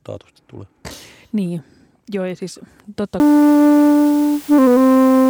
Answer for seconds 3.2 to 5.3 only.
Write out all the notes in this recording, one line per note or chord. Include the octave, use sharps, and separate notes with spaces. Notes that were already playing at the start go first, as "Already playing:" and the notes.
Already playing: D4
D4
C4
B3
C4